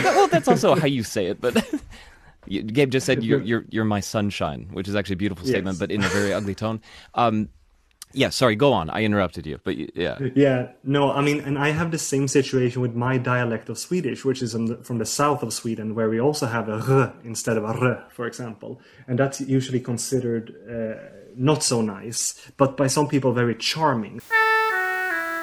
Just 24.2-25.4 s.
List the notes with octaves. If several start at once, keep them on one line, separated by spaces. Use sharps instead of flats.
A4
F#4
E4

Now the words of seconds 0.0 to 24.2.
well, that's also how you say it, but. Gabe just said you're, you're you're my sunshine, which is actually a beautiful statement, yes. but in a very ugly tone. Um, yeah, sorry, go on. I interrupted you, but yeah. Yeah, no, I mean, and I have the same situation with my dialect of Swedish, which is the, from the south of Sweden, where we also have a r instead of a r, for example. And that's usually considered uh, not so nice, but by some people very charming.